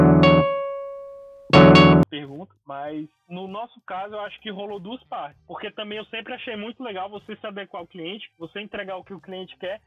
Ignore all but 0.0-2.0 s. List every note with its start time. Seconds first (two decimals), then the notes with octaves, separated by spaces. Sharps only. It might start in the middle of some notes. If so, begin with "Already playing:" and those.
Already playing: E2 D3 F#3
0.23 C#5
1.53 E2 D3 F#3 C#5
1.75 C#5